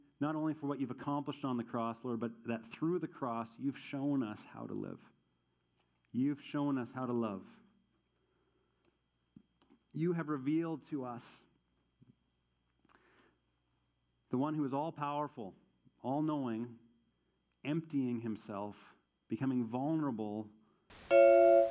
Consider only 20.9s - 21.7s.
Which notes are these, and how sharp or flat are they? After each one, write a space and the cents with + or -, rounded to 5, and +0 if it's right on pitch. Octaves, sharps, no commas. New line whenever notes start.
F4 +0 C#5 +0 E5 +35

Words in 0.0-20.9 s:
not only for what you've accomplished on the cross, Lord, but that through the cross you've shown us how to live. You've shown us how to love. You have revealed to us the one who is all powerful, all knowing, emptying himself, becoming vulnerable